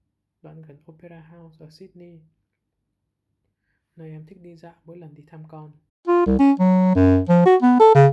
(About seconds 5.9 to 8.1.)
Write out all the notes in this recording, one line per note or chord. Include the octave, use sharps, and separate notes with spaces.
F4
C2
C#4
F#3
F#2
F3
F#4
B3
A4
C#3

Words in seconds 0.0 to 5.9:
đoạn gần Opera House ở Sydney. Nơi em thích đi dạo mỗi lần đi thăm con.